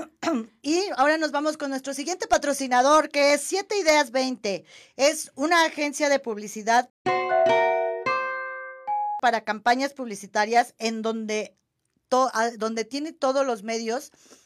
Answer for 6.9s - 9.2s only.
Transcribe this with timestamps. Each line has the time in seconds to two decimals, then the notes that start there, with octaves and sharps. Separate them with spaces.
7.06 F#4 C5
7.29 E5 F#5 F#6
7.46 F#4 A#4
8.06 C5 D6 G6 C7
8.87 G#5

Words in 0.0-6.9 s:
y ahora nos vamos con nuestro siguiente patrocinador, que es 7 Ideas 20. Es una agencia de publicidad